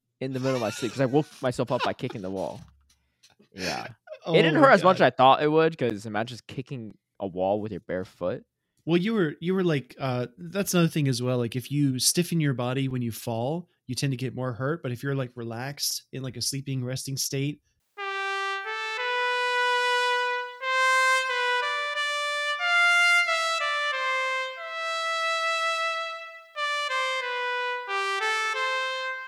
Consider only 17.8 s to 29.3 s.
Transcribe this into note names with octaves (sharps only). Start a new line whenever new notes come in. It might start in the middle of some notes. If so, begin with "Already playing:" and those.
G4
A4
B4
C5
B4
D5
D5
F5
E5
D5
C5
E5
D5
C5
B4
G4
A4
C5